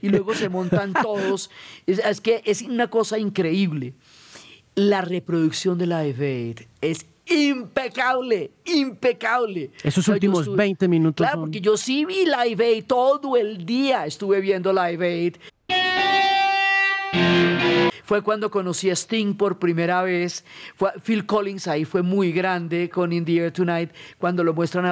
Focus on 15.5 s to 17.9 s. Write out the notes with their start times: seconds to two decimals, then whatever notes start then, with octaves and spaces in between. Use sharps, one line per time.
15.70 F#4
15.98 G4
17.14 C3 F3
17.60 F4 B4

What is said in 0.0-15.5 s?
y luego se montan todos. Es, es que es una cosa increíble. La reproducción de la Aid es impecable, impecable. Esos últimos 20 minutos. Claro, porque yo sí vi Live Aid todo el día, estuve viendo Live Aid.